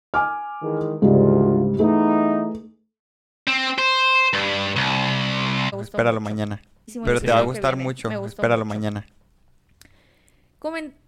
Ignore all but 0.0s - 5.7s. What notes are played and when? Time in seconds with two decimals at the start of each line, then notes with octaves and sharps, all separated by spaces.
0.14 G#5 D6 F6
0.62 D#3 E3 G#3
1.02 D2 G#2 C#3 G3 F4
1.79 E3 A3 B3 D#4 G#4
3.48 C4
3.78 C5
4.33 G2
4.76 C2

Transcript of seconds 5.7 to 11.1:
Espéralo mucho. mañana. Buenísimo Pero te va a gustar mucho. Espéralo mucho. mañana. Comen-